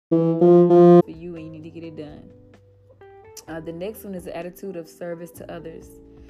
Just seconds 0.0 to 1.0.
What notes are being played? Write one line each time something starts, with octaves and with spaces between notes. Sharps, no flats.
E3
F3
F3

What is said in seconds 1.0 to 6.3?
for you and you need to get it done. Uh, the next one is the attitude of service to others.